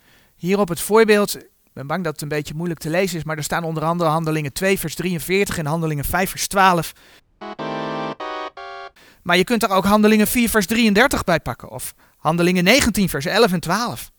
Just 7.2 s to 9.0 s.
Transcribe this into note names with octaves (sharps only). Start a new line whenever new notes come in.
G#3 E4 F#4
D#3 A3 C4 E4 G4 D5
D#4 F#4 G4 B4 C#5 D#5
G4 C#5 F5